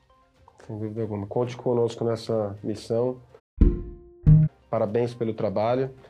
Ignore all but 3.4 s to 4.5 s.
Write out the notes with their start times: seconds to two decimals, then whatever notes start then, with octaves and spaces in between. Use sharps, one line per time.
3.61 F4
4.27 D#3